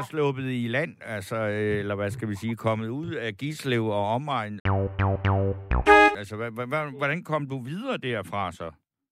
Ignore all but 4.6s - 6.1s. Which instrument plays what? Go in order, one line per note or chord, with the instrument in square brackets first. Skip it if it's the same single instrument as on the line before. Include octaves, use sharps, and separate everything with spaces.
[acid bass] G2
G2
G2
B1
[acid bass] D#4 [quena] G#4